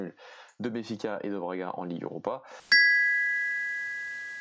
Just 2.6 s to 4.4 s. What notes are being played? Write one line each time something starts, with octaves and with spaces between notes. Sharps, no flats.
G#6 B6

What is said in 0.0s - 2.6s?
nuls de Béfica et de Braga en Ligue Europa.